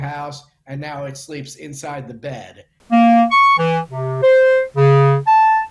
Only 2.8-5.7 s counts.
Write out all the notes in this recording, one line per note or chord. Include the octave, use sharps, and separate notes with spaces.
A#3
C#6
E3
C3
C5
C#3
A5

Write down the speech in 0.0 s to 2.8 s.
house, and now it sleeps inside the bed.